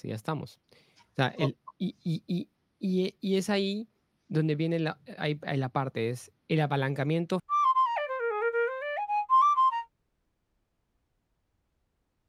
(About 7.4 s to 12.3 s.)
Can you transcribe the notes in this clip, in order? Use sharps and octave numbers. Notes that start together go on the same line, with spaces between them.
D6
C6
C6
A#5
D5
C5
A#4
G#4
A#4
A#4
C5
D5
G#5
G#5
C6
D6
C6
A#5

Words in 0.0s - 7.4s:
y ya estamos. O sea, el, y, y, y, y, es ahí donde viene la, la parte, es el apalancamiento